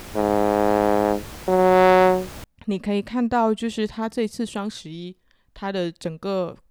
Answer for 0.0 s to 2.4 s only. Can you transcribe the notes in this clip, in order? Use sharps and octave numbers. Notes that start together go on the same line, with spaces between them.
G#2
F#3